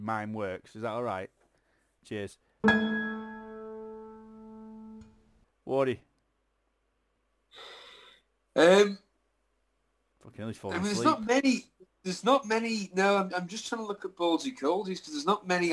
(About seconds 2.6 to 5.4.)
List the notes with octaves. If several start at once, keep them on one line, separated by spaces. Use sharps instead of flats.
A3 G#6